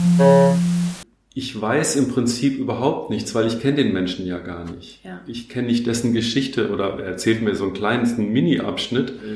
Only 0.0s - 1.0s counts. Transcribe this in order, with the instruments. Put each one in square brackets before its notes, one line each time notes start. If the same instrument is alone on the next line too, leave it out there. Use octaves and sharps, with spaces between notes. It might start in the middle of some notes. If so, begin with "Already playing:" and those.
Already playing: [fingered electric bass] F3
[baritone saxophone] C#3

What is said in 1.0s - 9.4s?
ich weiß im Prinzip überhaupt nichts, weil ich kenne den Menschen ja gar nicht. Ja. Ich kenne nicht dessen Geschichte oder er erzählt mir so einen kleinen Mini-Abschnitt,